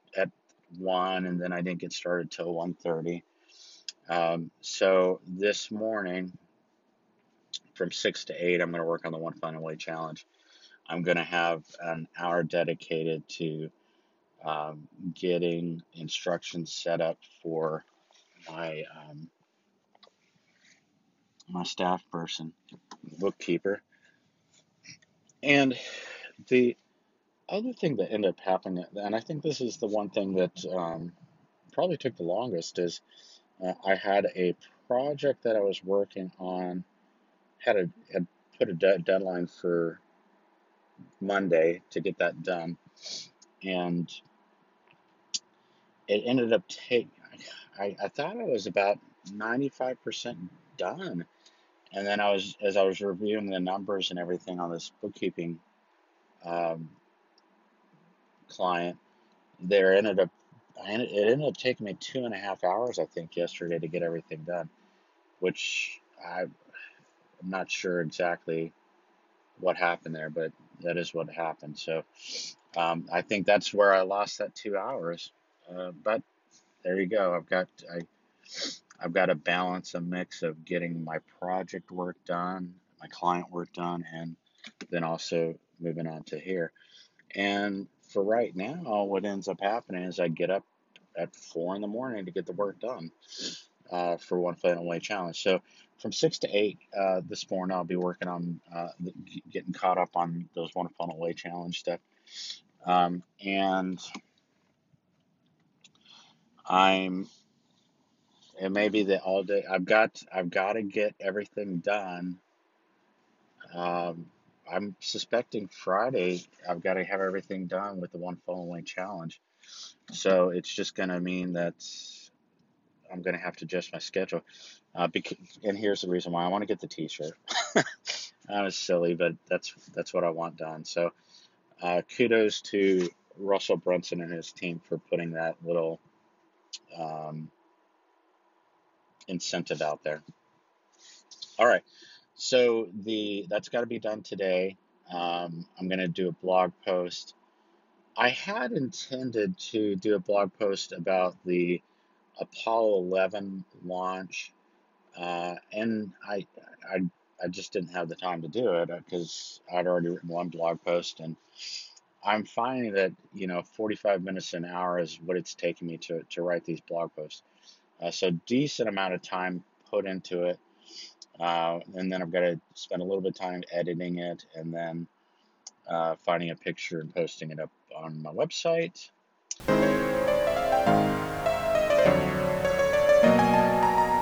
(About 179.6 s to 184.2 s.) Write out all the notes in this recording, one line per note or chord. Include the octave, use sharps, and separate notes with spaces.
D#3 G#3 C4 E4 C5
C#5
D5
E5
F5
G5
G#2 D#3 G#3 C4 F5
E5
D#5
D5
C5
F2 D3 F#3 C#5
C#5
C#5
D5
D5
B2 F#3 A#3 D#5
G#5
A5
A#5
A#5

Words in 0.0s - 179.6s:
at 1 and then I didn't get started till 1.30. Um, so this morning from 6 to 8, I'm going to work on the One Funnel Away Challenge. I'm going to have an hour dedicated to um, getting instructions set up for my um, my staff person, bookkeeper, and the other thing that ended up happening, and I think this is the one thing that um, probably took the longest, is uh, I had a project that I was working on, had a had put a de- deadline for Monday to get that done, and it ended up taking. I, I thought I was about ninety five percent done, and then I was as I was reviewing the numbers and everything on this bookkeeping um, client, there ended up it ended up taking me two and a half hours, I think, yesterday to get everything done, which I, I'm not sure exactly what happened there, but that is what happened. So um, I think that's where I lost that two hours. Uh, but there you go. I've got I I've got to balance a mix of getting my project work done, my client work done, and then also moving on to here. And for right now, what ends up happening is I get up at four in the morning to get the work done uh, for one funnel away challenge. So from six to eight uh, this morning, I'll be working on uh, getting caught up on those one funnel away challenge stuff. Um, and I'm it may be that all day I've got I've got to get everything done. Um, I'm suspecting Friday I've got to have everything done with the one away challenge. So it's just going to mean that I'm going to have to adjust my schedule. Uh, and here's the reason why I want to get the T-shirt. that was silly, but that's that's what I want done. So uh, kudos to Russell Brunson and his team for putting that little um, incentive out there. All right, so the that's got to be done today. Um, I'm going to do a blog post. I had intended to do a blog post about the Apollo 11 launch, uh, and I, I I just didn't have the time to do it because I'd already written one blog post, and I'm finding that you know 45 minutes an hour is what it's taking me to to write these blog posts. Uh, so decent amount of time put into it, uh, and then I've got to spend a little bit of time editing it, and then uh, finding a picture and posting it up on my website.